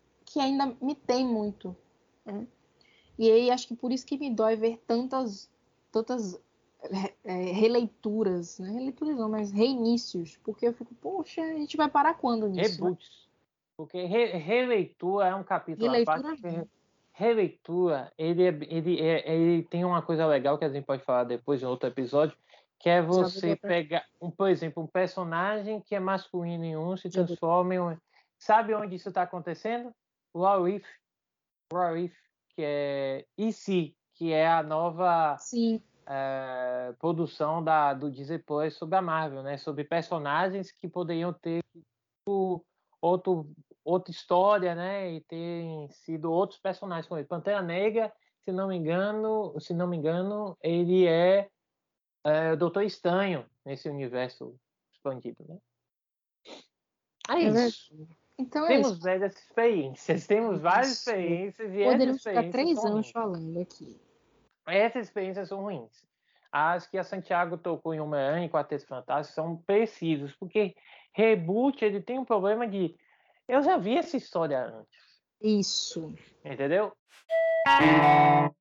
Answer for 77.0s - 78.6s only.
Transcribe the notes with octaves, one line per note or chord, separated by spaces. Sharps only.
E5
C#4 A#5
D3 E3 D#4
F#5